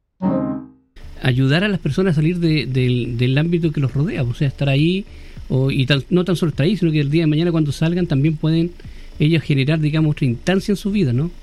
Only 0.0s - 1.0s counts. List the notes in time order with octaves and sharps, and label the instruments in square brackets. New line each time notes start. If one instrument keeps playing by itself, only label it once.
[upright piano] D#2 C#3 G#3 C4 [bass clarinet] F#3
[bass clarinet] F3